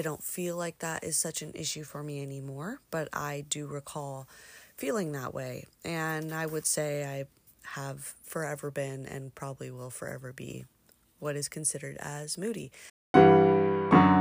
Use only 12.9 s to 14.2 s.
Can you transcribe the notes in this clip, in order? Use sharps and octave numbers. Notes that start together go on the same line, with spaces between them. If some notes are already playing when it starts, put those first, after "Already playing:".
G2 E3 G3 F#5
F#2 D3 F#3 C#6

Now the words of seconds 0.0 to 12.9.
don't feel like that is such an issue for me anymore, but I do recall feeling that way. And I would say I have forever been and probably will forever be what is considered as moody.